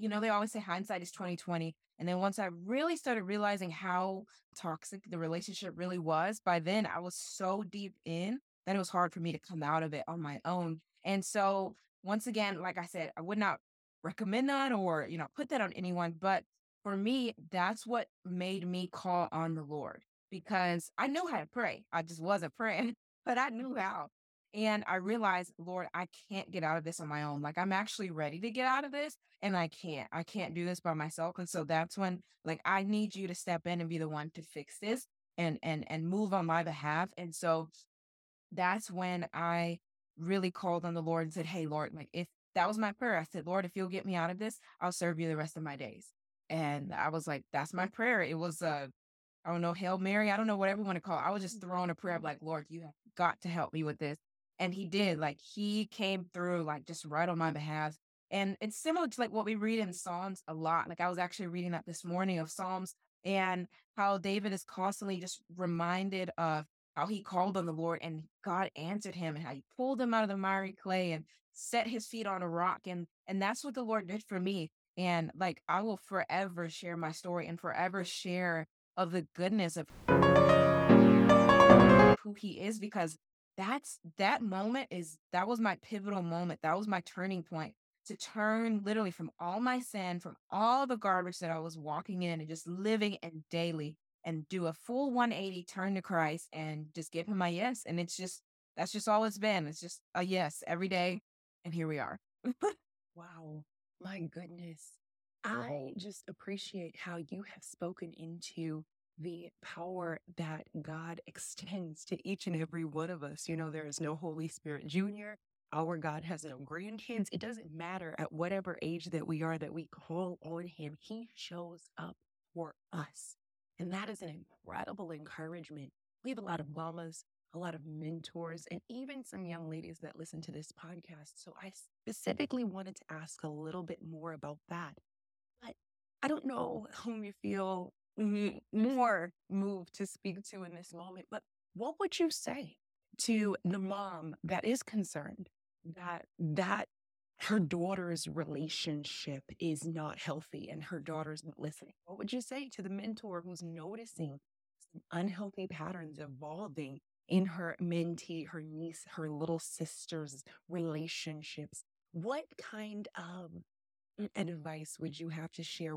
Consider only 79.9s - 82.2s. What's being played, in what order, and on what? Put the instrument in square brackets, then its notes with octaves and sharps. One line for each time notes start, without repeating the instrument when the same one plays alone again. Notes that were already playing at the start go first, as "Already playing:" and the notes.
[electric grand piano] F#2 C#3 F3 [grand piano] B4
[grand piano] C#5
D5
D#5
[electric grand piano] A#2 G3 A#3 C#4
[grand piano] D5
C#5
C#5
[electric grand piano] C2 A#2 G3 B3 [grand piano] D5
[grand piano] C#5
C5
G#4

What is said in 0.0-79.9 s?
You know, they always say hindsight is 2020. And then once I really started realizing how toxic the relationship really was, by then I was so deep in that it was hard for me to come out of it on my own. And so once again, like I said, I would not recommend that or, you know, put that on anyone. But for me, that's what made me call on the Lord because I knew how to pray. I just wasn't praying, but I knew how. And I realized, Lord, I can't get out of this on my own. Like I'm actually ready to get out of this and I can't. I can't do this by myself. And so that's when like I need you to step in and be the one to fix this and and and move on my behalf. And so that's when I really called on the Lord and said, Hey, Lord, like if that was my prayer, I said, Lord, if you'll get me out of this, I'll serve you the rest of my days. And I was like, that's my prayer. It was a I don't know, Hail Mary. I don't know whatever you want to call it. I was just mm-hmm. throwing a prayer of like, Lord, you have got to help me with this. And he did, like, he came through, like, just right on my behalf. And it's similar to like what we read in Psalms a lot. Like, I was actually reading that this morning of Psalms and how David is constantly just reminded of how he called on the Lord and God answered him and how he pulled him out of the miry clay and set his feet on a rock. And and that's what the Lord did for me. And like I will forever share my story and forever share of the goodness of